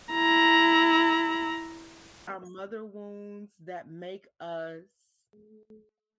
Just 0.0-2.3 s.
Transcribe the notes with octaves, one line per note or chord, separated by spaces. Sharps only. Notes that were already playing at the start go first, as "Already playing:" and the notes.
E4 A#5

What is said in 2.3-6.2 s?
our mother wounds that make us